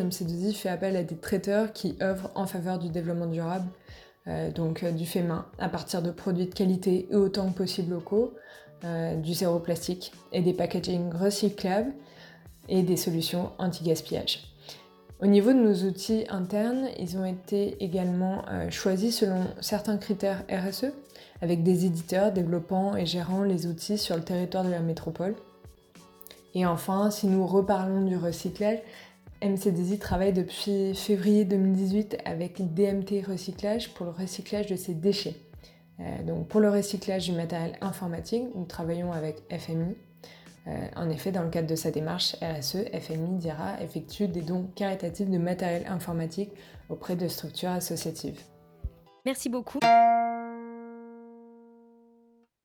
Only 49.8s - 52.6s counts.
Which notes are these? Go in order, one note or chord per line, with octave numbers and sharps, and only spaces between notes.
A#3 F5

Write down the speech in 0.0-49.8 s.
MC2I fait appel à des traiteurs qui œuvrent en faveur du développement durable, donc euh, du fait main, à partir de produits de qualité et autant que possible locaux, du zéro plastique et des packaging recyclables et des solutions anti-gaspillage. Au niveau de nos outils internes, ils ont été également choisis selon certains critères RSE, avec des éditeurs développant et gérant les outils sur le territoire de la métropole. Et enfin, si nous reparlons du recyclage, MCDZ travaille depuis février 2018 avec DMT Recyclage pour le recyclage de ses déchets. Euh, donc pour le recyclage du matériel informatique, nous travaillons avec FMI. Euh, en effet, dans le cadre de sa démarche RSE, FMI dira effectue des dons caritatifs de matériel informatique auprès de structures associatives. Merci beaucoup